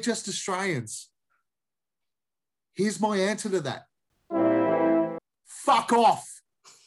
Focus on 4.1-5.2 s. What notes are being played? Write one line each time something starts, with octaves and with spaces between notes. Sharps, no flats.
A#2 G3 C4 E4
E3 A3 C4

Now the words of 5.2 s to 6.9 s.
Fuck off.